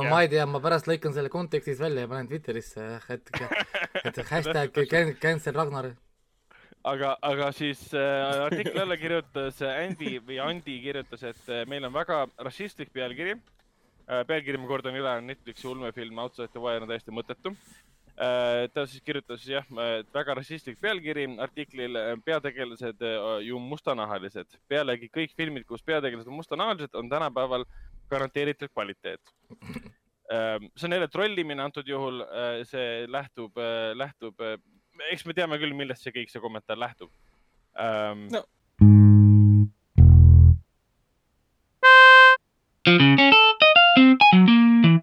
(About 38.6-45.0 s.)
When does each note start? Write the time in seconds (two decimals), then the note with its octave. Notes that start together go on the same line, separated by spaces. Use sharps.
38.81 G#2
39.98 E1
41.84 C5
42.87 F3
43.00 C#3
43.18 C#4
43.32 A4
43.62 D#5
43.76 F5
43.97 C4
44.21 G#5
44.33 F#3
44.48 A#3
44.84 E3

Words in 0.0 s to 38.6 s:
no ja. ma ei tea, ma pärast lõikan selle kontekstis välja ja panen Twitterisse, et, et hashtag cancel Ragnar. Aga, aga siis äh, artikli alla kirjutas Andy või Andi kirjutas, et äh, meil on väga rassistlik pealkiri äh,. pealkiri, ma kordan üle, on Netflixi ulmefilm Outside the Wire on täiesti mõttetu äh, Äh, ta siis kirjutas jah, väga rassistlik pealkiri artiklil, äh, peategelased äh, ju mustanahalised. pealegi kõik filmid, kus peategelased on mustanahalised, on tänapäeval garanteeritud kvaliteet. see on jälle trollimine antud juhul, see lähtub, lähtub, eks me teame küll, millest see kõik see kommentaar lähtub. no